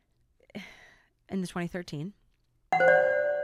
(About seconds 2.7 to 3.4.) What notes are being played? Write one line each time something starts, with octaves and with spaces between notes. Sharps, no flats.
F#5
C5
D5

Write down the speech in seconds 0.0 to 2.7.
In the 2013,